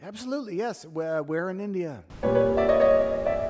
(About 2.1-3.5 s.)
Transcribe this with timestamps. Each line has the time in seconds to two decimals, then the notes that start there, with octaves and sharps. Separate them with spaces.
2.23 A#2 G3 B4 C#5
2.35 B4 C#5
2.57 D5 E5
2.69 C#5 D#5
2.80 C#5 D#5
3.26 D5 E5